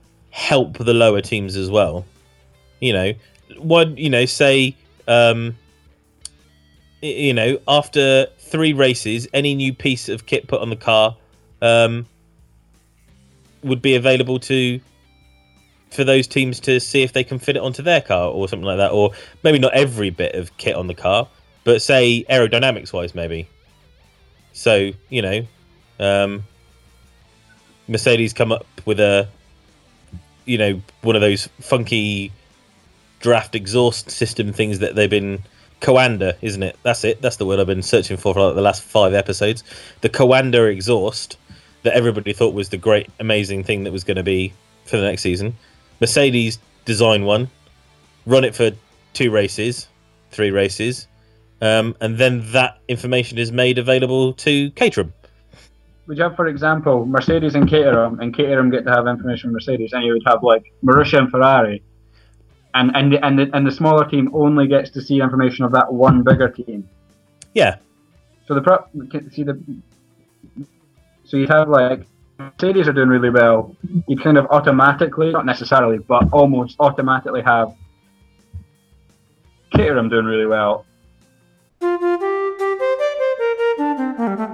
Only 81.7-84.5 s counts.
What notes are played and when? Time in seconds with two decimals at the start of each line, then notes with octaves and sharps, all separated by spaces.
81.81 F4
82.01 F4
82.21 G4
82.59 G4
82.80 C5
82.99 D5
83.19 C5
83.39 A#4
83.58 A#4
83.78 D4
83.97 C4
84.17 A#3
84.27 G3
84.37 A3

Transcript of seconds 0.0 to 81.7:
help the lower teams as well. You know, one, you know, say, um, you know, after three races, any new piece of kit put on the car um, would be available to for those teams to see if they can fit it onto their car or something like that, or maybe not every bit of kit on the car, but say aerodynamics wise, maybe. So you know, um, Mercedes come up with a, you know, one of those funky draft exhaust system things that they've been Coanda, isn't it? That's it. That's the word I've been searching for for like the last five episodes. The Coanda exhaust that everybody thought was the great, amazing thing that was going to be for the next season. Mercedes design one, run it for two races, three races, um, and then that information is made available to Caterham. Would you have, for example, Mercedes and Caterham, and Caterham get to have information from Mercedes, and you would have like Marussia and Ferrari, and and the, and the, and the smaller team only gets to see information of that one bigger team. Yeah, So the pro- see the so you'd have like Mercedes are doing really well. You'd kind of automatically, not necessarily, but almost automatically have Caterham doing really well.